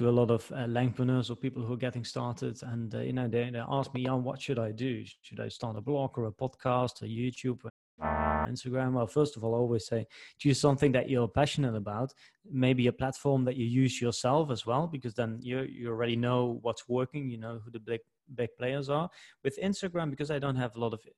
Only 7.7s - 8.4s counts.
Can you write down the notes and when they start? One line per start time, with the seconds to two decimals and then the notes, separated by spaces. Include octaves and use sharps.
8.00 D#2 D#3 A3